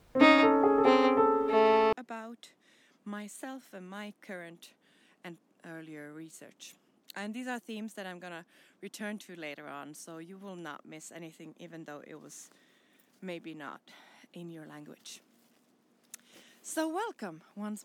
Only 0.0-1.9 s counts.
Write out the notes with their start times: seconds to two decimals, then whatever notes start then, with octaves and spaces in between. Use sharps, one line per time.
0.15 C4
0.20 C#4 D#4
0.43 A4
0.64 G#4
0.78 A4
0.85 C4 G#4
1.17 A4
1.49 A3